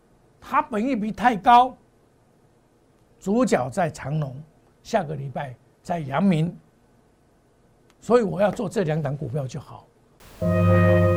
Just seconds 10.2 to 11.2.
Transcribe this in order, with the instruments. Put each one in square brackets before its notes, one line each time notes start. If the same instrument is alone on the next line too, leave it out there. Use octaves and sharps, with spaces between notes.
[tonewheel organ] G2 F3 C5 [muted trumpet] D#5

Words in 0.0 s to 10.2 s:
他本益比太高。主角在长隆，下个礼拜在阳明，所以我要做这两档股票就好。